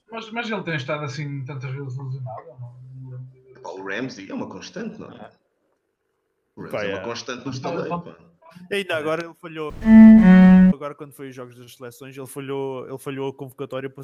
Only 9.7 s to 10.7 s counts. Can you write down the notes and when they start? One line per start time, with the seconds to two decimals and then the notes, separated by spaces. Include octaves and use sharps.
9.84 A3
10.21 F#3